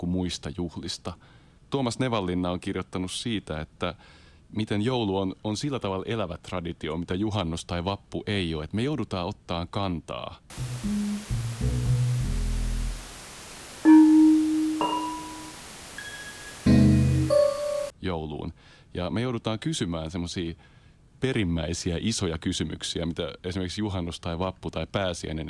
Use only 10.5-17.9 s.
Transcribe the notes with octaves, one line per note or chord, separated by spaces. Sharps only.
B2
G#3
A#2
B1
B2
E1 B3
D#4
B5
G#6
E2 C3 G#3 A#3 B3 D#4
C#5 D5